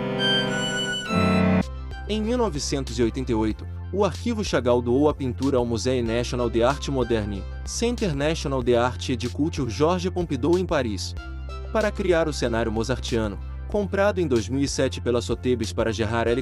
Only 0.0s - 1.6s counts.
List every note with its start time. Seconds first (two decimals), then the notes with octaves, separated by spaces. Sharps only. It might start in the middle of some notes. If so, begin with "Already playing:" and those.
Already playing: C3 D#3 G3 B3
0.19 G6
0.49 F#6
1.08 F#2 D#3 F#3 A3 C4 E6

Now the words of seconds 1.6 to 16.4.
Em 1988, o Arquivo Chagall doou a pintura ao Musée National de Arte Moderne, Centre National de Arte et de Culture Georges Pompidou em Paris. Para criar o cenário mozartiano, comprado em 2007 pela Sotheby's para Gerard L.